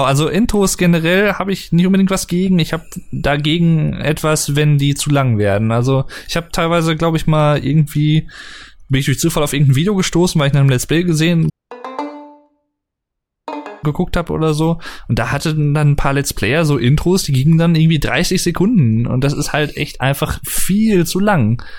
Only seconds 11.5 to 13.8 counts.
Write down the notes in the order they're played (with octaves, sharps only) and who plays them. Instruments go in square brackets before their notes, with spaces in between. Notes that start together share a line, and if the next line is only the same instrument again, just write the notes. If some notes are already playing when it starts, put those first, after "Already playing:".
[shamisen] B3
C4
D4
D#4
D4
G#3